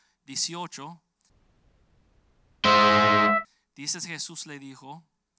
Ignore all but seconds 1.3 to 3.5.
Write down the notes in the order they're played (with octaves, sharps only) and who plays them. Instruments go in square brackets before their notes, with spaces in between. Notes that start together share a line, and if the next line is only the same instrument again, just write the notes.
[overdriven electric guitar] G#3 C5 [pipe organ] E5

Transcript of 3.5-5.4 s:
dice Jesús le dijo,